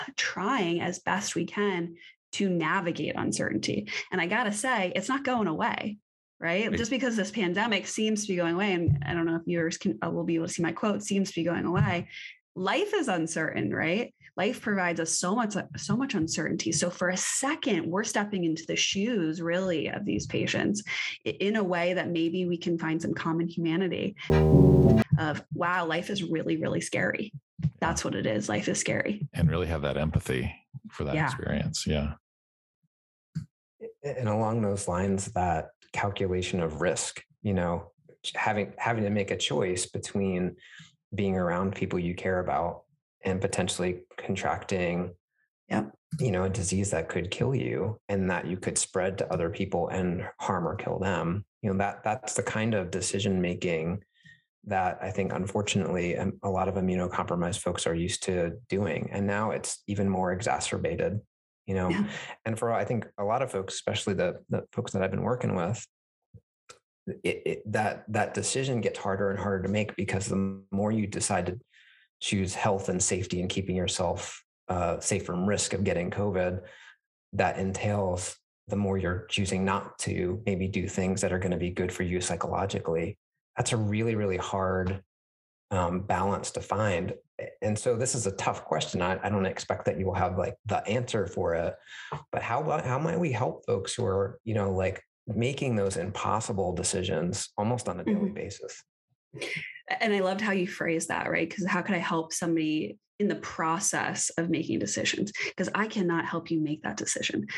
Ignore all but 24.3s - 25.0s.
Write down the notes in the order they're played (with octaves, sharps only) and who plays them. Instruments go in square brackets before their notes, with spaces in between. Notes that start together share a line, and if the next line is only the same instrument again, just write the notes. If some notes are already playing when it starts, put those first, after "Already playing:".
Already playing: [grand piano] D#2
C#3 F#3
A2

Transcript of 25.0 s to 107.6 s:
Of wow, life is really, really scary. That's what it is. Life is scary, and really have that empathy for that yeah. experience. Yeah and along those lines that calculation of risk you know having having to make a choice between being around people you care about and potentially contracting Yep. you know, a disease that could kill you and that you could spread to other people and harm or kill them. You know, that that's the kind of decision making that I think, unfortunately, a lot of immunocompromised folks are used to doing. And now it's even more exacerbated, you know. Yeah. And for I think a lot of folks, especially the, the folks that I've been working with, it, it, that that decision gets harder and harder to make because the more you decide to choose health and safety and keeping yourself uh, safe from risk of getting COVID, that entails the more you're choosing not to maybe do things that are going to be good for you psychologically. That's a really, really hard um, balance to find. And so this is a tough question. I, I, don't expect that you will have like the answer for it, but how how might we help folks who are you know like making those impossible decisions almost on a daily mm-hmm. basis? And I loved how you phrased that, right? Because how could I help somebody in the process of making decisions because I cannot help you make that decision.